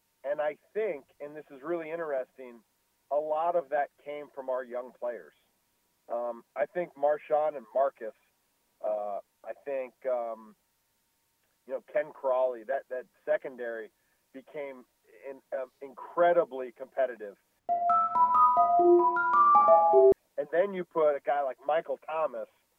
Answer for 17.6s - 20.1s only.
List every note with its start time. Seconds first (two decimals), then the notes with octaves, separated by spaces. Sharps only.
17.69 F5
17.90 E6
18.15 B5
18.35 D#6
18.57 F5
18.79 F4
18.99 B5
19.16 F6
19.33 D6
19.55 G#5
19.68 E5
19.93 G4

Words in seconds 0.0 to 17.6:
And I think, and this is really interesting, a lot of that came from our young players. Um, I think Marshon and Marcus. Uh, I think um, you know Ken Crawley. That that secondary became in, uh, incredibly competitive,